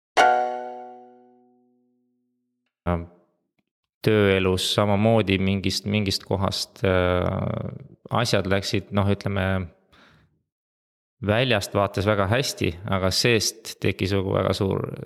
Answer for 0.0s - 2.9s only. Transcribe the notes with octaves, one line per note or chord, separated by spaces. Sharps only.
B2 F5 F#5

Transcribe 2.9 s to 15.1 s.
tööelus samamoodi mingist, mingist kohast asjad läksid, noh, ütleme. väljast vaates väga hästi, aga seest tekkis nagu väga suur